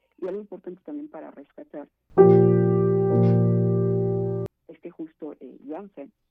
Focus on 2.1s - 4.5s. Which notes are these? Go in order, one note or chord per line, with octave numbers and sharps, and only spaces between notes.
A#2 F3 G4
A#2 F3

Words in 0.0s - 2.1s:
Y algo importante también para rescatar